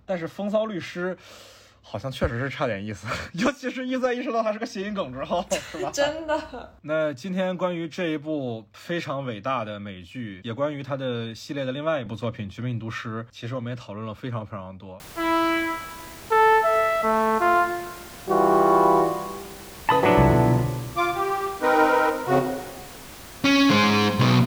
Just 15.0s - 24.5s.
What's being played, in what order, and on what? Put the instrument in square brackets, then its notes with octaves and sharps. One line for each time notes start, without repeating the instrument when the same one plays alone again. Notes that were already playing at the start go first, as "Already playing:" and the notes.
[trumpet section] E4
[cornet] A4
E5
A3
F4
[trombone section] E3 G3 F4 F#4
[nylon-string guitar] F2 C#3 B4 [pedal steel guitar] A5 B5 D#6
[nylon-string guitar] C3 F3 B4 [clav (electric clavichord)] F#3 D4 [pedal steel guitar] E4 A4 E5
[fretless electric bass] C2
B2 D3
[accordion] F4 D6
G4
C4 D#4 A#4 B4
F2 C#3 F#4
[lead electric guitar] C#4
G#3 C5
B1 B2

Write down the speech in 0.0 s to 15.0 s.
但是风骚律师。好像确实是差点意思，尤其是一在意识到它是个谐音梗之后，是吧？真的，那今天关于这一部非常伟大的美剧，也关于它的系列的另外一部作品《绝命毒师》，其实我们也讨论了非常非常多。